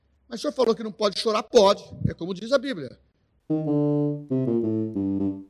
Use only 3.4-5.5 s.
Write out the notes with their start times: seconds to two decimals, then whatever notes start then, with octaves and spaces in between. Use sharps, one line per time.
3.50 D#3
3.66 D3
4.31 C3
4.47 A#2
4.63 A2
4.95 G2
5.19 G2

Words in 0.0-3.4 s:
Mas o senhor falou que não pode chorar? Pode. É como diz a Bíblia.